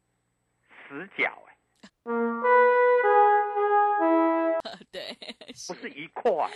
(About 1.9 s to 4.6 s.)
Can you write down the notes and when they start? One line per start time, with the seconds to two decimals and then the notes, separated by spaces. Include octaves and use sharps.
2.07 A#3
2.44 B4
3.03 G#4
3.55 G#4
4.00 E4